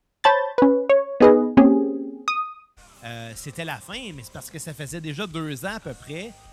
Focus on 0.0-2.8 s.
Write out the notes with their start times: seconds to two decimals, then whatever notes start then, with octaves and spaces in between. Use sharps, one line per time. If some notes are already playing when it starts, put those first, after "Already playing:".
0.24 C5 C#5 A5 B5 G6 A6
0.58 C#4 B4
0.90 C#5
1.20 B3 D#4 G#4 B4 D#5
1.57 A#3 C4 C#4 G4 G#4
2.28 D#6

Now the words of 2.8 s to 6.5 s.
euh, c'était la fin, mais c'est parce que ça faisait déjà deux ans à peu près